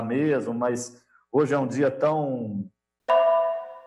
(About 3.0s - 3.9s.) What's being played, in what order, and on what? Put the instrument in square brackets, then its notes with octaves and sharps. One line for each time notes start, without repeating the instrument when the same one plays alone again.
[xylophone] C5 E5 F#5 B5 D6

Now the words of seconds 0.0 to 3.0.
mesmo, mas hoje é um dia tão